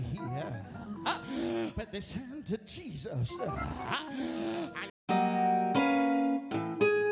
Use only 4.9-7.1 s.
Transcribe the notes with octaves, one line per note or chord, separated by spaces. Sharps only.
F#3 G3 A#3 F#4 D#5
A#3 C#4 B4 F5
A2 E3
G#4 G#5